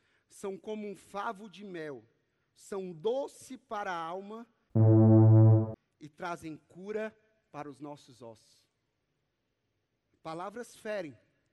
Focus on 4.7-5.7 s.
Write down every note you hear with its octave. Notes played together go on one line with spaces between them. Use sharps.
A2